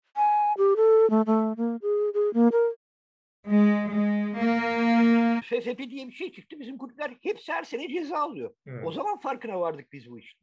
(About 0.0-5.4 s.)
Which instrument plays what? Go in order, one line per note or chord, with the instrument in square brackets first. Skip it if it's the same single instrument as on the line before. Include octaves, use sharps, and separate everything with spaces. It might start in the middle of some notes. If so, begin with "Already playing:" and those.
[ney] G#5
G4
A4
A3
A3
A#3
G#4
G#4
A#3
A#4
[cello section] G#3
G#3
A#3